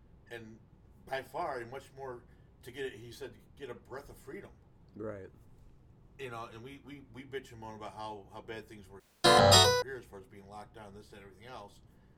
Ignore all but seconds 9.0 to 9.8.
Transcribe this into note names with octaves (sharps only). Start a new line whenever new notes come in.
D3 B3 F4
A#1 G2
F#4 A4 E5 A#5 D#6
B4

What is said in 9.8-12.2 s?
here as far as being locked down, this and everything else.